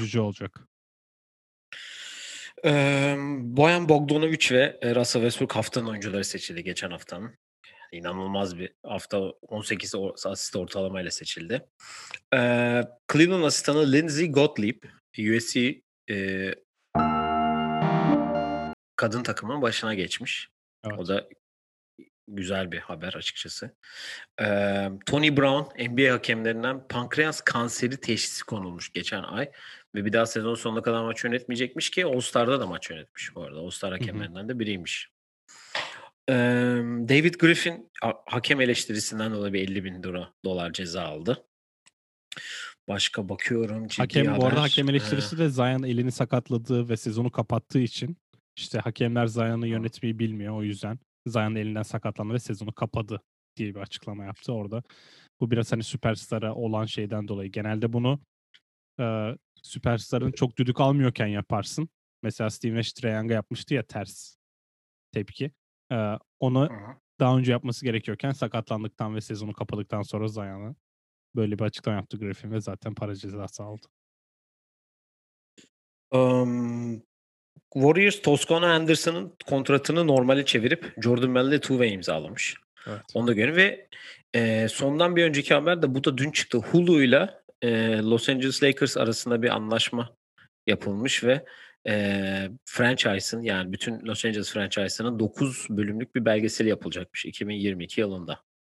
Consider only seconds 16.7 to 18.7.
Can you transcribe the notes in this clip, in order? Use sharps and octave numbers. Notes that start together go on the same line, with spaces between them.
D#2 F5 E6
D#3 E3 G3
D4 D5
F5